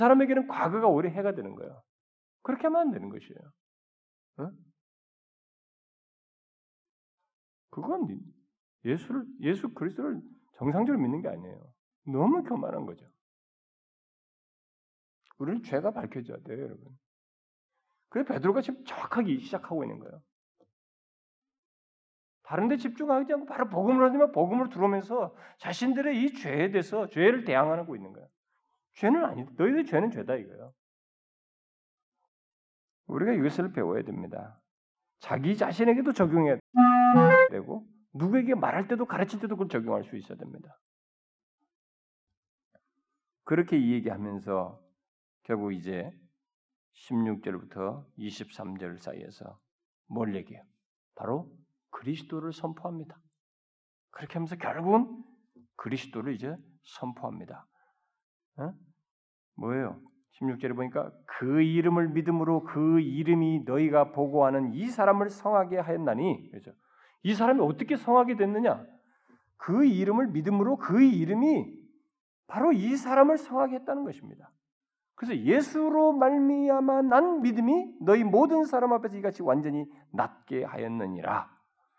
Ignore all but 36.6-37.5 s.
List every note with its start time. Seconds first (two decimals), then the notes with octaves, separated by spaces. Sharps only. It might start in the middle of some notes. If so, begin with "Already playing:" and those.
36.77 B3
37.14 E3
37.29 C5